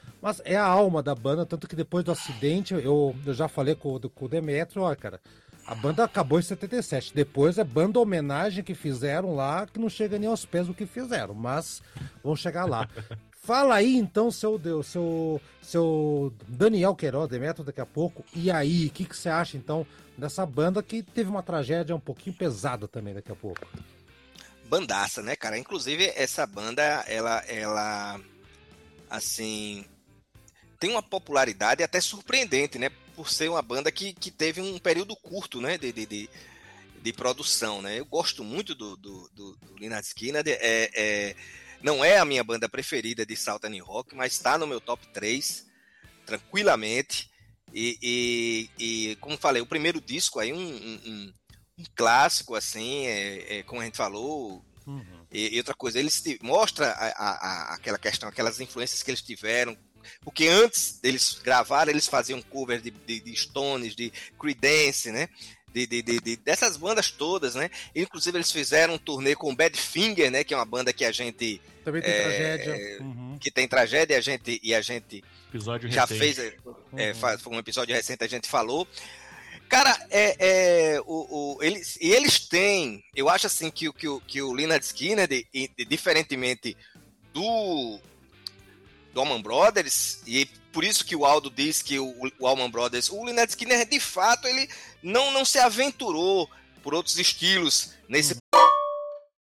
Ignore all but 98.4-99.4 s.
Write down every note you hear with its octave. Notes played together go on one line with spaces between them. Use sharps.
D5 B5 C#6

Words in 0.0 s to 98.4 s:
Mas é a alma da banda, tanto que depois do acidente, eu, eu já falei com, com o Demetrio, ó, cara a banda acabou em 77. Depois é banda homenagem que fizeram lá, que não chega nem aos pés do que fizeram, mas vão chegar lá. Fala aí então, seu Deus, seu, seu Daniel Queiroz, Demetrio, daqui a pouco. E aí, o que, que você acha então dessa banda que teve uma tragédia um pouquinho pesada também daqui a pouco? Bandaça, né, cara? Inclusive, essa banda, ela, ela, assim, tem uma popularidade até surpreendente, né? por ser uma banda que, que teve um período curto né, de, de, de, de produção. Né? Eu gosto muito do, do, do, do Lynyrd Skynyrd. É, é, não é a minha banda preferida de Southern Rock, mas está no meu top 3, tranquilamente. E, e, e, como falei, o primeiro disco aí, um, um, um clássico, assim, é, é, como a gente falou, Uhum. E, e, outra coisa, eles mostra a, a, a, aquela questão, aquelas influências que eles tiveram porque antes deles gravarem, eles faziam cover de, de, de Stones, de Creedence, né? De, de, de, dessas bandas todas, né? Inclusive eles fizeram um turnê com Badfinger, né? Que é uma banda que a gente também tem é, tragédia, uhum. que tem tragédia e a gente e a gente episódio já recente. fez, é, é uhum. foi um episódio recente a gente falou. Cara, é, é o, o, eles, e eles têm, eu acho assim que, que, que o Leonard Skinner, de, de, diferentemente do do Allman Brothers, e por isso que o Aldo diz que o, o Allman Brothers, o Lynyrd Skinner, de fato, ele não, não se aventurou por outros estilos nesse uhum.